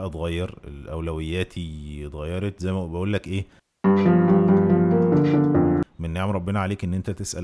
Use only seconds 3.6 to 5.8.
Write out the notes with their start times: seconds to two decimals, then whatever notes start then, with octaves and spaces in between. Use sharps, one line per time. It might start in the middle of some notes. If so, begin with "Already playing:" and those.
3.84 G2
4.05 F3
4.28 G2
4.48 G2
4.69 F3
4.91 A#3
5.12 D3
5.33 D3
5.55 F2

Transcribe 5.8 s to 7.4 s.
من نعم ربنا عليك إن أنت تسأل